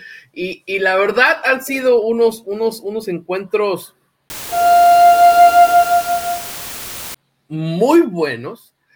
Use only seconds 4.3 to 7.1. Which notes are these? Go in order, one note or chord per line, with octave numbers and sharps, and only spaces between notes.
F5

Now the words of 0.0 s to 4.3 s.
Y, y, la verdad han sido unos, unos, unos encuentros